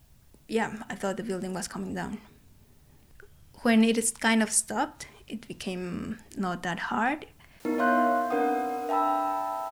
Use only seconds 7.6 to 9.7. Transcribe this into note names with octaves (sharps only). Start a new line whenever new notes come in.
B3 D#4 E4 A#4
C#5 E5 F5 C6 F#6 G6
C4 D4 A#4 B4 F#5 D#6
E5 G5 A5 B5 E6